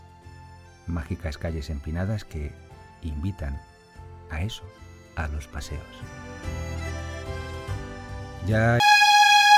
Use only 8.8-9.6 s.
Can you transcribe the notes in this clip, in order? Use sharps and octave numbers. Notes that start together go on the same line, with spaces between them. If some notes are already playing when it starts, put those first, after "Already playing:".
Already playing: G#5
G#5